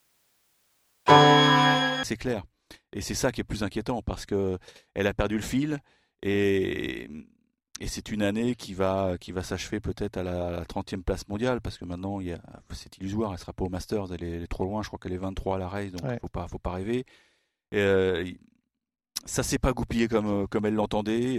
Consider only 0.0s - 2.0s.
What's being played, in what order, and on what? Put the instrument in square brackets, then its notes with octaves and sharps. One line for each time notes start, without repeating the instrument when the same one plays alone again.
[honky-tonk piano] D3 A4 B5 [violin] C4 G#6